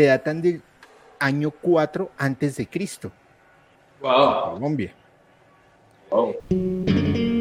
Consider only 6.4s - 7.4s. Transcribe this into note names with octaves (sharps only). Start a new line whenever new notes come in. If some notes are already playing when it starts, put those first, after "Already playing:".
F#3
F#2 D3 G#3
A#3
G#3
A#3